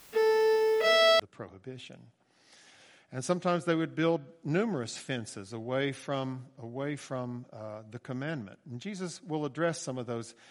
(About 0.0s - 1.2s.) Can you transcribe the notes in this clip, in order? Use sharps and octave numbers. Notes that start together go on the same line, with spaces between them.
A4
E5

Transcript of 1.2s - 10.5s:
the prohibition. And sometimes they would build numerous fences away from, away from uh, the commandment. And Jesus will address some of those